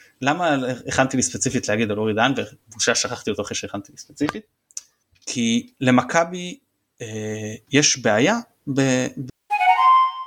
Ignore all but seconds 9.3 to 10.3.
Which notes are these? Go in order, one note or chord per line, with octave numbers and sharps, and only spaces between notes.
G#5
F#5
A#5
C6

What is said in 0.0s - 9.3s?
למה הכנתי לי ספציפית להגיד על אורי דהן ובושה שכחתי אותו אחרי שהכנתי לי ספציפית? כי למכבי אה, יש בעיה,